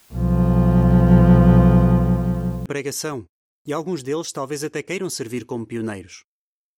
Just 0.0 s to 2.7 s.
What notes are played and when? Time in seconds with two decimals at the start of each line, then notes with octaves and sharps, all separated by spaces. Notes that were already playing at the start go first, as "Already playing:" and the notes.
0.13 B1 F3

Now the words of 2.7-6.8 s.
pregação, e alguns deles talvez até queiram servir como pioneiros.